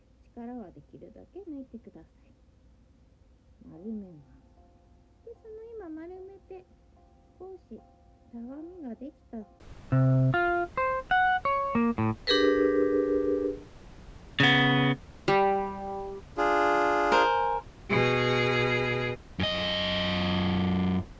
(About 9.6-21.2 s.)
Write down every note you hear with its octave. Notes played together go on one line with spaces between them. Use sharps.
C3
F4
C5
F#5
C#5
A#3
A2
D4 G4 G#4 A#4 B4
C#3 B3
G3
D4 F4 G#4
A#4 C5 G#5
B2 G#4
F#2 D#5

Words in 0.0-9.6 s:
力はできるだけ抜いてください。丸めます。でその今丸めて少したわみができた